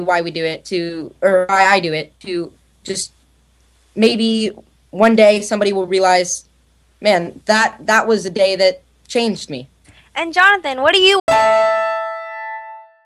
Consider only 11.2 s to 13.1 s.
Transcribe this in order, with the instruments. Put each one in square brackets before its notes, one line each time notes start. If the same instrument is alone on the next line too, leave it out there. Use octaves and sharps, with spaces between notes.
[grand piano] E5 A5